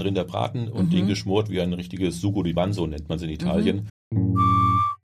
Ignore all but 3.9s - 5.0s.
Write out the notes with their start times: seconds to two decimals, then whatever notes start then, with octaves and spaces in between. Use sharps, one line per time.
4.12 F#2 A2
4.37 C#6 D6